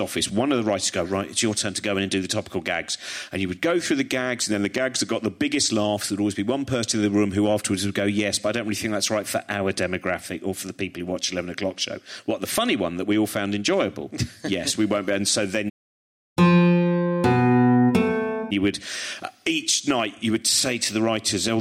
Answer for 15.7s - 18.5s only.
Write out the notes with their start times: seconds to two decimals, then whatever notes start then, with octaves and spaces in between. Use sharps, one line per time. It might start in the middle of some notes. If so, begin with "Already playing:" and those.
16.38 F3
17.24 B2
17.95 A3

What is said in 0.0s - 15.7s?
office. One of the writers go, "Right, it's your turn to go in and do the topical gags," and you would go through the gags, and then the gags that got the biggest laughs. There'd always be one person in the room who afterwards would go, "Yes, but I don't really think that's right for our demographic or for the people who watch eleven o'clock show." What the funny one that we all found enjoyable? yes, we won't. Be. And so then